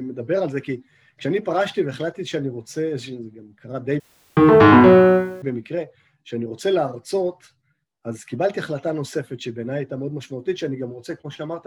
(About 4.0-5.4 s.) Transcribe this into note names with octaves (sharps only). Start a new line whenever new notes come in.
D#3
A3
G#2
B2
F#3